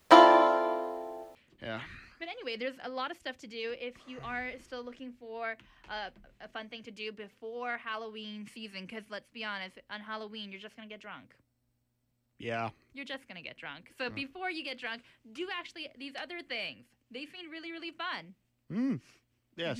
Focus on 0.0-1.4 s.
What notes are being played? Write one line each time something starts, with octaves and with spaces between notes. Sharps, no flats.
C4 E4 F4 A4 D5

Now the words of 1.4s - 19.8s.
Yeah. But anyway, there's a lot of stuff to do if you are still looking for uh, a fun thing to do before Halloween season. Because let's be honest, on Halloween, you're just going to get drunk. Yeah. You're just going to get drunk. So before you get drunk, do actually these other things. They seem really, really fun. Yes.